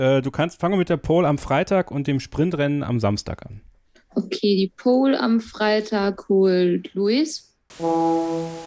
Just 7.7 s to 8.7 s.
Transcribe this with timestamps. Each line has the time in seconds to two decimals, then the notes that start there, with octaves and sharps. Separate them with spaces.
7.81 E3